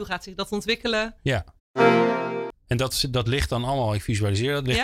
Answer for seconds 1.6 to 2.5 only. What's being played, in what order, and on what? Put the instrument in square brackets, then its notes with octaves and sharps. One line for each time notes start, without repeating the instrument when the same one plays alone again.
[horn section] C3 F3 A#3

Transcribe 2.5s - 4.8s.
en dat, dat ligt dan allemaal, ik visualiseer dat, ligt Ja.